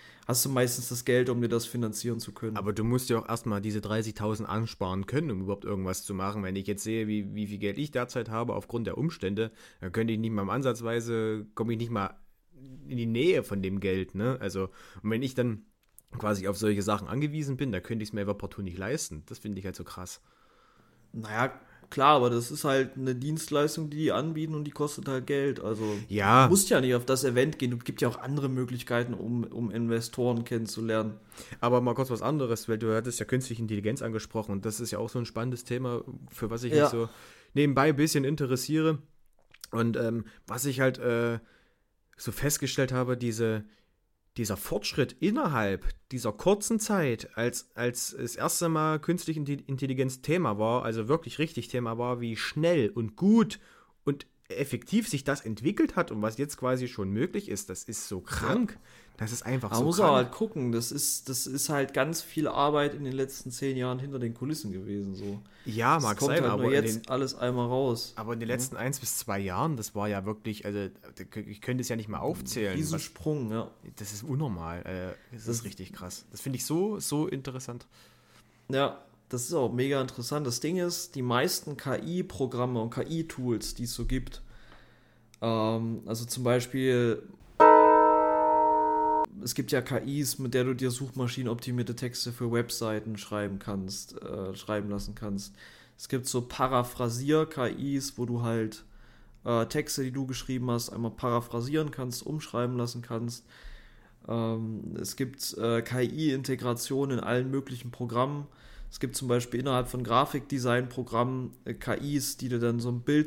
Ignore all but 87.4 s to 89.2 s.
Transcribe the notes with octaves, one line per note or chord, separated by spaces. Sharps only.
D#4 A4 B4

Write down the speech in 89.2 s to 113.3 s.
es gibt ja KIs, mit der du dir suchmaschinenoptimierte Texte für Webseiten schreiben kannst, äh, schreiben lassen kannst. Es gibt so Paraphrasier-KIs, wo du halt äh, Texte, die du geschrieben hast, einmal paraphrasieren kannst, umschreiben lassen kannst. Ähm, es gibt äh, KI-Integration in allen möglichen Programmen. Es gibt zum Beispiel innerhalb von Grafikdesign-Programmen äh, KIs, die dir dann so ein Bild